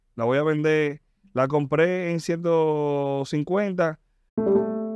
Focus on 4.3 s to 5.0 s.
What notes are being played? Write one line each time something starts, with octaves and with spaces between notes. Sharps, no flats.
A3
G3
A3